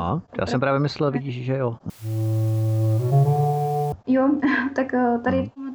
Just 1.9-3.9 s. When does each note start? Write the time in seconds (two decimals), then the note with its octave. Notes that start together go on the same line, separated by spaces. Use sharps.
2.01 A2
2.99 B2
3.11 C#3
3.25 D3